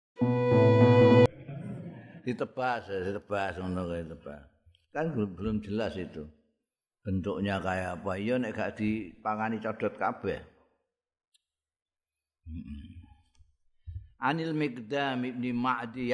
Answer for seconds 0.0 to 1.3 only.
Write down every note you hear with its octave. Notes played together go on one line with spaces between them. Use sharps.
B2 B4
A2 C3
B2
A2
B2